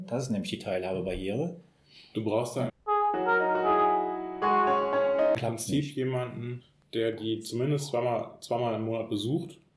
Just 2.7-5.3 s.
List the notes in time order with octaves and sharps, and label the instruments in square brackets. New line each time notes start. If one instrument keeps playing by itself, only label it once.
[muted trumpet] G#4
[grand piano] F#3 F#4
[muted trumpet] A#4
[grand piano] D#4
F#4
[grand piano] E4 [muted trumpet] G#4
[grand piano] G#3 G#4 [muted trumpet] F#4
[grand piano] C#4 C#5
C#4 C#5
D#4 D#5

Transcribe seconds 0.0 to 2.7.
Das ist nämlich die Teilhabebarriere. Du brauchst da im